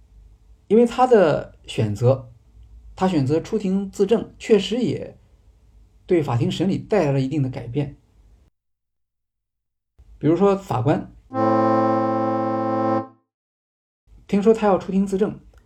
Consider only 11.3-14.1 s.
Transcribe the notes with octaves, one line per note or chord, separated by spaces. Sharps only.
A2 C4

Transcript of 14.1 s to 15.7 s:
听说他要出庭自证，